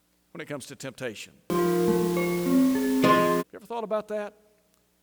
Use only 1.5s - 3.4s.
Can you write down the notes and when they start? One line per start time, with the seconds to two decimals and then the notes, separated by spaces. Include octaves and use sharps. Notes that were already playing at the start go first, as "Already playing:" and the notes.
Already playing: F3 G#3 D#4 G4
1.59 A#4
1.88 G#3
2.17 C5
2.46 C4
2.75 G#4
3.04 F3 G#3 F4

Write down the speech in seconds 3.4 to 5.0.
You ever thought about that?